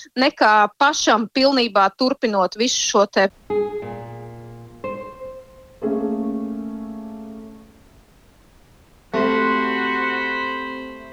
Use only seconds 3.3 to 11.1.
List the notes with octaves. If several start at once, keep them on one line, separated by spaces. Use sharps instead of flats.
G#4
A#2
C5
A3 A#3 C#4 G#4 A4
A3 C4 F#4 G4 C5 B5 C6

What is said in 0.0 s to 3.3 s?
nekā pašam pilnībā turpinot visu šo